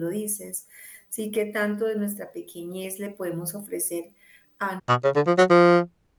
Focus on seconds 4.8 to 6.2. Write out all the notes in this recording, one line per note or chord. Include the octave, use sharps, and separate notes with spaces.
B2
C#3
D3
F3
F#3
F3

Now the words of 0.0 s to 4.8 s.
lo dices. Sí, que tanto de nuestra pequeñez le podemos ofrecer a